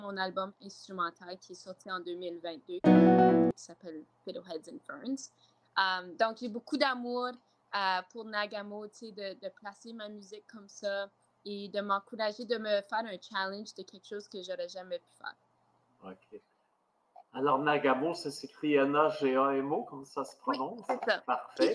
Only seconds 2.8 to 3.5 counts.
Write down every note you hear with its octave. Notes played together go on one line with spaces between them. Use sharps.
A#2 F#3 B3 D#4
E4
F#4
F#4
E4